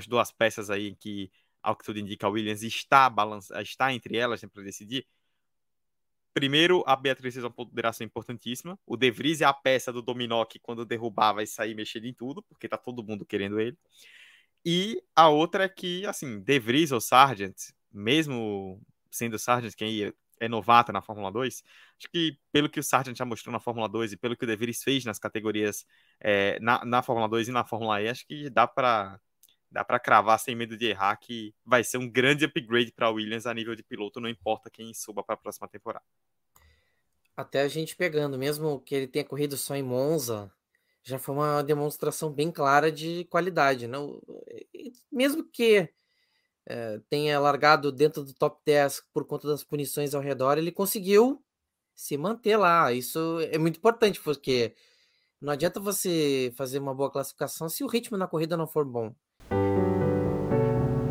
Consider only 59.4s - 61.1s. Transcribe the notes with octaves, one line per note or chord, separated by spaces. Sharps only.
G2 G4 B4
F#3
D3 G4 B4
G1
B2 A4 C#5
C#2